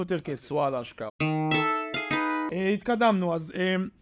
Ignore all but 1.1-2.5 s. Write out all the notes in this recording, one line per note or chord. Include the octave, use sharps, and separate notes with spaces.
D#3
A4 E5
G#4 F5
D#4 B4